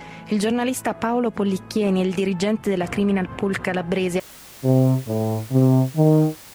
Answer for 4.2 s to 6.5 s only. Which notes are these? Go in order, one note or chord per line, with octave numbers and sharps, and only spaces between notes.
C3
A2
C3
D#3